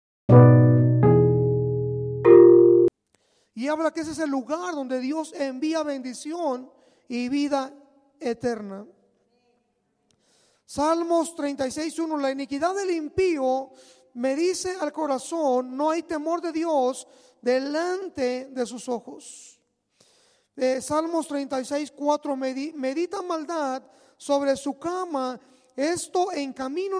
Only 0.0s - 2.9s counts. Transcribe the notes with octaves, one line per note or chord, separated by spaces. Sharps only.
G#2 B2 B3 D#4 D5
E2 G#4
F4 G4 A#4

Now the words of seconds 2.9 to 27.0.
Y habla que ese es el lugar donde Dios envía bendición y vida eterna. Salmos 36.1, la iniquidad del impío me dice al corazón, no hay temor de Dios delante de sus ojos. Eh, Salmos 36, 4, medita maldad sobre su cama, esto en camino